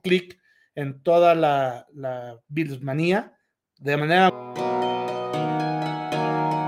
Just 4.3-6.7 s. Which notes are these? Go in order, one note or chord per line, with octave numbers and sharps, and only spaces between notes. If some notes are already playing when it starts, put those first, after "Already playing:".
Already playing: B2 G#3 B3
B2 F#3 A#3 B4
D#5
D#5
D#3 A#3 F#5
G#5
E5 F#5
D#3 F#3 A#3 G#5
F#5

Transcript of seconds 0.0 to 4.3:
clic en toda la, la Billsmanía de manera